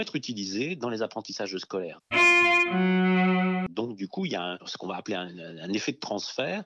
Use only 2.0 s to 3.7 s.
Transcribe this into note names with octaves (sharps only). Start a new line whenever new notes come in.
F4
F#3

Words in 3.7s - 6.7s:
Donc du coup, il y a ce qu'on va appeler un, un, effet de transfert